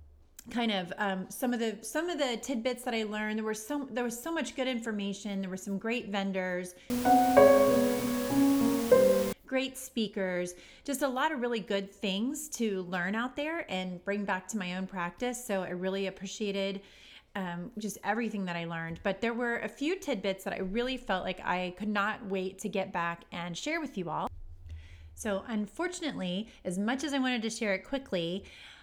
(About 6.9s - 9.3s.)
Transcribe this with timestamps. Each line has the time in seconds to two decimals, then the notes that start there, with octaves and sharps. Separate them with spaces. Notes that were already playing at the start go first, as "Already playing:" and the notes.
Already playing: B3
7.05 C4 F#5
7.37 G#3 C#5
7.67 B3
7.99 B3
8.30 C#4
8.61 A#3
8.91 G3 C5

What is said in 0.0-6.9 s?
kind of um, some of the some of the tidbits that I learned. There were so there was so much good information. There were some great vendors,